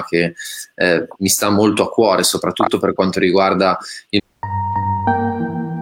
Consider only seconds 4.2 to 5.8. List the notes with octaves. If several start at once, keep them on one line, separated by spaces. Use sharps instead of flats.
G2 A#5
G2 A#5
A#3 G5
E3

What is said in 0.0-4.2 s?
che eh, mi sta molto a cuore, soprattutto per quanto riguarda il